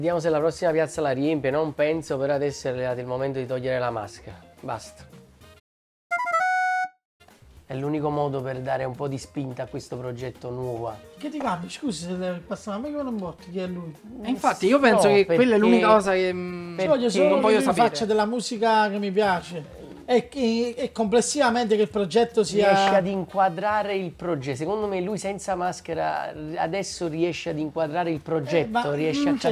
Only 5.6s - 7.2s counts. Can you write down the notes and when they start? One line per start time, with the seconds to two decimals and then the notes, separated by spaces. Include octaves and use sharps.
6.11 F5
6.19 B5
6.26 F5
6.33 E5
6.40 F#5